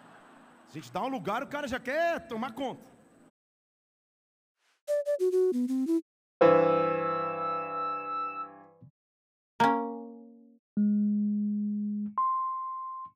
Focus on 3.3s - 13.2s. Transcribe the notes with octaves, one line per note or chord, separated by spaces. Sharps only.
D5
D5
F#4
F#4
B3
C4
E4
G2 E3 B4 C5 E6
A#3 C#4
G#3
C6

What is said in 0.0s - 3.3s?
A gente dá um lugar, o cara já quer tomar conta.